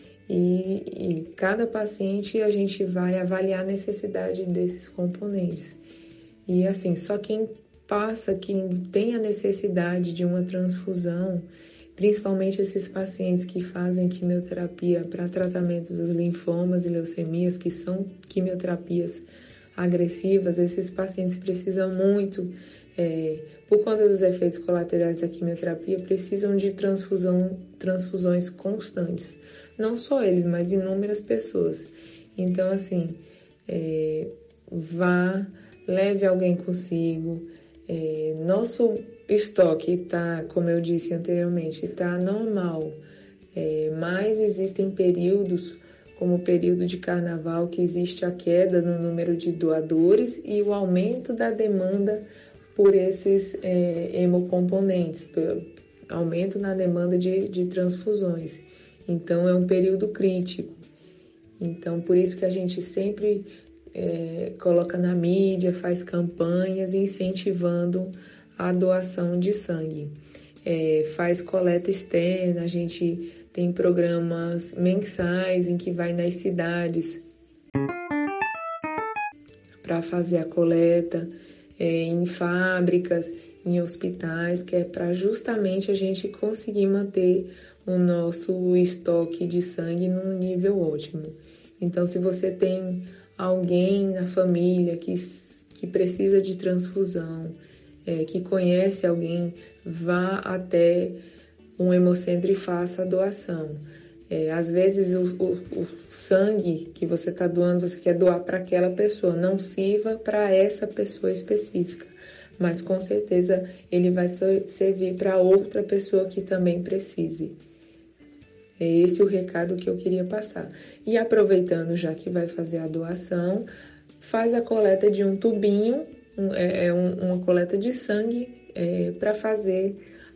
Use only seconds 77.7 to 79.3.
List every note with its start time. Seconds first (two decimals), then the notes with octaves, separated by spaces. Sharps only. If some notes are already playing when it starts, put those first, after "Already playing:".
77.75 C#3
77.89 F4
78.11 D4
78.27 G4
78.42 A5
78.55 E5
78.84 D#4
78.98 A4
79.16 G#5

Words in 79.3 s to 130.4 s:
para fazer a coleta, é, em fábricas, em hospitais, que é para justamente a gente conseguir manter o nosso estoque de sangue num nível ótimo. Então, se você tem alguém na família que, que precisa de transfusão, é, que conhece alguém, vá até um hemocentro e faça a doação. É, às vezes o, o, o, sangue que você está doando, você quer doar para aquela pessoa, não sirva para essa pessoa específica, mas com certeza ele vai servir para outra pessoa que também precise. É esse o recado que eu queria passar. E aproveitando já que vai fazer a doação, faz a coleta de um tubinho, um, é, é um, uma coleta de sangue é, para fazer